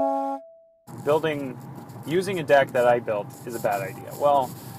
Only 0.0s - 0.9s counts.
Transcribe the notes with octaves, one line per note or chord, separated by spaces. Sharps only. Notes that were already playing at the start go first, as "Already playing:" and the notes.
Already playing: C#4 E5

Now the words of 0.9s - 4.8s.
building, using a deck that I built is a bad idea. Well,